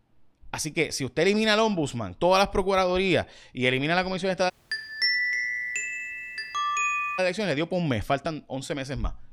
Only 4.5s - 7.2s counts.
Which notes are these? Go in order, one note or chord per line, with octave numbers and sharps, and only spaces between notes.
A6
B6
C7
E7
A6
D6
D#7